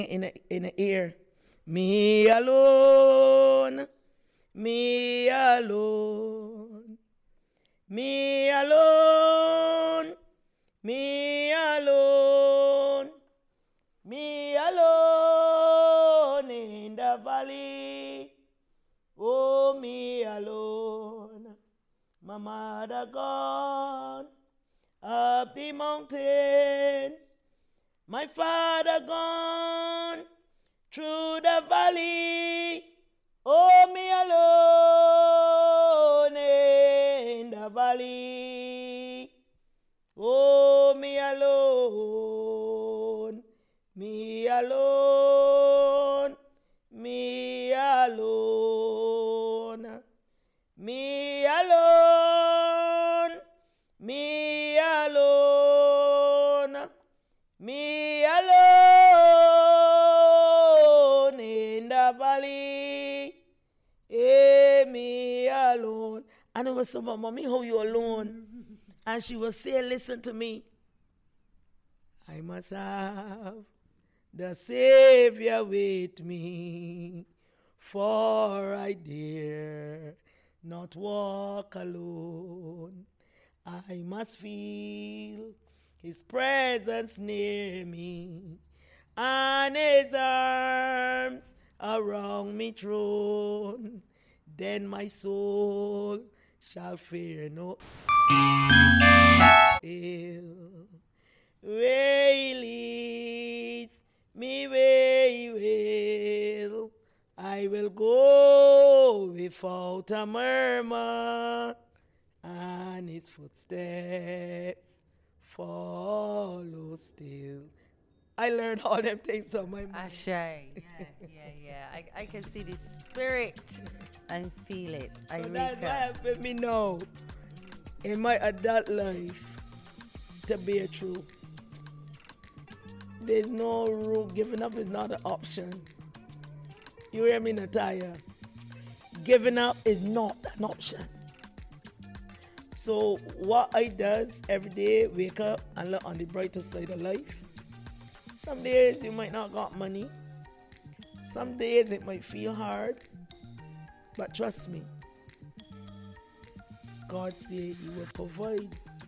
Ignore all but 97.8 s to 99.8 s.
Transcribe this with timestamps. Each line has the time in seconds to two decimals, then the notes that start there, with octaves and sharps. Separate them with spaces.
98.09 D6
98.30 C#3
98.70 F2 A#3 C4 G6 G#6
99.01 E2 D5 F5
99.40 C#5 E5 F#5 G#5 A5